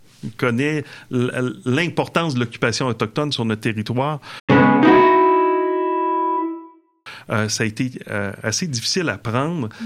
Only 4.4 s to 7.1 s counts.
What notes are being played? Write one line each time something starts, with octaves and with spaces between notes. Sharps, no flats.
C#3 G#3 B3
D#4 E4 F#4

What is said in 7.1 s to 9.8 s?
ça a été assez difficile à prendre.